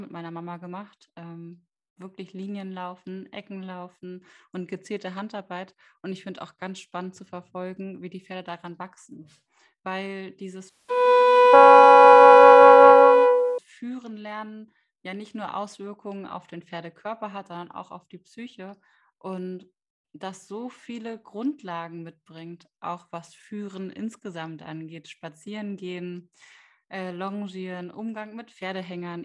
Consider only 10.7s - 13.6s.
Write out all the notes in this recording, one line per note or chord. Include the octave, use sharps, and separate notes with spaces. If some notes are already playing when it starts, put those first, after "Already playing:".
B4
C#4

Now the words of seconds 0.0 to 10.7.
mit meiner Mama gemacht. Ähm, wirklich Linien laufen, Ecken laufen und gezielte Handarbeit. Und ich finde auch ganz spannend zu verfolgen, wie die Pferde daran wachsen. Weil dieses